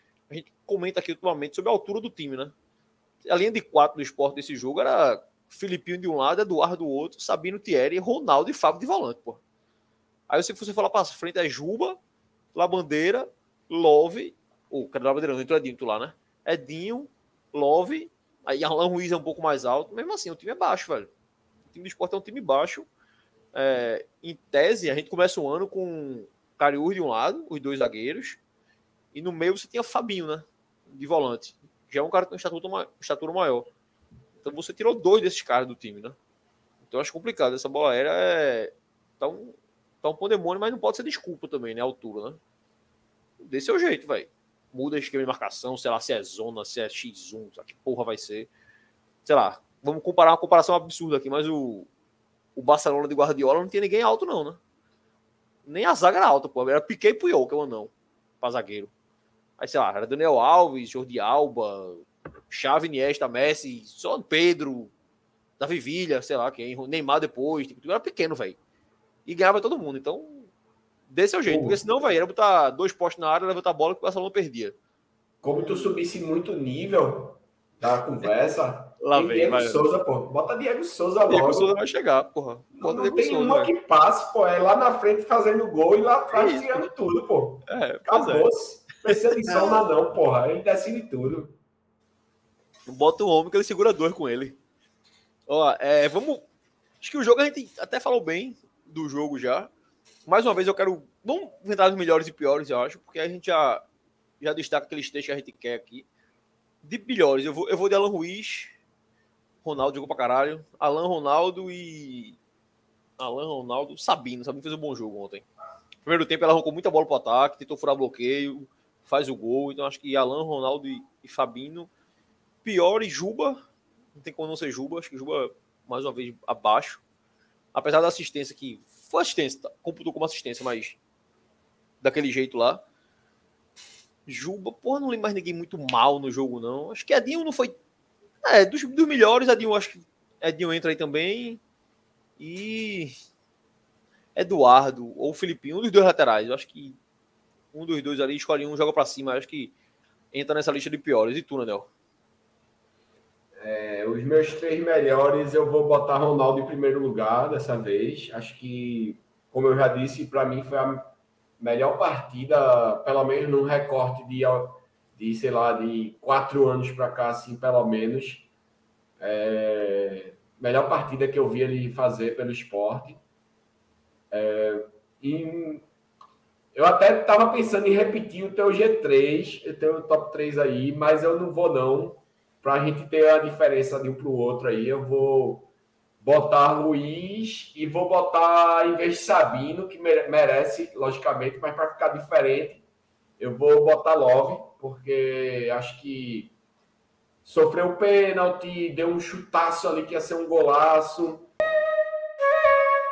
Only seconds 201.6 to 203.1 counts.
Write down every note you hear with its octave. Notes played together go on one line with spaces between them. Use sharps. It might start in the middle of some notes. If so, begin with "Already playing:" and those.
Already playing: D#5
C#5
D#5
C#5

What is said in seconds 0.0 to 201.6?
a gente comenta aqui ultimamente sobre a altura do time, né? A linha de quatro do esporte desse jogo era Filipinho de um lado, Eduardo do outro, Sabino Thierry, Ronaldo e Fábio de volante, pô. Aí se você falar para frente é Juba, Labandeira, Love, ou oh, Labandeira não, entrou Edinho lá, né? Edinho, Love, aí Alan Ruiz é um pouco mais alto, mesmo assim, o time é baixo, velho. O time do esporte é um time baixo. É, em tese, a gente começa o ano com Cariús de um lado, os dois zagueiros, e no meio você tinha Fabinho, né? De volante. Já é um cara com estatura, maior. Então você tirou dois desses caras do time, né? Então acho complicado. Essa bola aérea é. Tá um, tá um pandemônio, mas não pode ser desculpa também, né? A altura, né? Desse é o jeito, vai. Muda esquema de marcação, sei lá se é zona, se é X1, sabe que porra vai ser. Sei lá, vamos comparar uma comparação absurda aqui, mas o, o Barcelona de Guardiola não tinha ninguém alto, não, né? Nem a zaga era alta, pô. Era Piquet e Puyol, que é o anão, pra zagueiro. Aí, sei lá, era Daniel Alves, Jordi Alba, Xavi, Iniesta, Messi, só Pedro, Davi Villa, sei lá quem, Neymar depois, tipo, era pequeno, velho. E ganhava todo mundo, então desse é o jeito, porque senão, velho, era botar dois postos na área, levantar a bola que o Barcelona perdia. Como tu subisse muito nível da conversa, Lá vem, Diego vai. Souza, pô. Bota Diego Souza logo. Diego Souza vai chegar, porra. Bota não, Diego tem Souza, uma que passe, pô. É lá na frente fazendo gol e lá atrás tirando tudo, pô. É, Acabou-se. É. Perseguição é. não, porra. Ele decide tudo. Bota o homem que ele segura dois com ele. Ó, é, vamos. Acho que o jogo a gente até falou bem do jogo já. Mais uma vez eu quero. Vamos entrar os melhores e piores, eu acho, porque a gente já, já destaca aqueles textos que a gente quer aqui. De melhores, eu vou, eu vou de Alan Ruiz. Ronaldo jogou pra caralho. Alan Ronaldo e. Alan Ronaldo. Sabino. Sabino fez um bom jogo ontem. Primeiro tempo ela arrancou muita bola pro ataque, tentou furar bloqueio faz o gol. Então acho que Alan, Ronaldo e, e Fabinho. Pior e Juba. Não tem como não ser Juba. Acho que Juba, mais uma vez, abaixo. Apesar da assistência que. Foi assistência, tá? computou como assistência, mas. Daquele jeito lá. Juba, porra, não lembro mais ninguém muito mal no jogo, não. Acho que Edinho não foi. É, dos, dos melhores, Edinho, acho que Edinho entra aí também. E. Eduardo ou Filipinho, um dos dois laterais. Eu acho que um dos dois ali, escolhe um, joga para cima. Acho que entra nessa lista de piores. E tu, Nanel? É, os meus três melhores, eu vou botar Ronaldo em primeiro lugar dessa vez. Acho que, como eu já disse, para mim foi a melhor partida, pelo menos num recorte de, de sei lá, de quatro anos para cá, assim, pelo menos. É, melhor partida que eu vi ele fazer pelo esporte. É, e eu até estava pensando em repetir o teu G3, o teu top 3 aí, mas eu não vou não. Para a gente ter a diferença de um para o outro aí, eu vou botar Luiz e vou botar, em vez de Sabino, que merece, logicamente, mas para ficar diferente, eu vou botar Love, porque acho que sofreu pênalti, deu um chutaço ali que ia ser um golaço